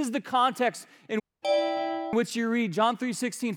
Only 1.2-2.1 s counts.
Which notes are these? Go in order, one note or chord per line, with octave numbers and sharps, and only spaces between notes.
E4 D5 G5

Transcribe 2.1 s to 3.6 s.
which you read John 3:16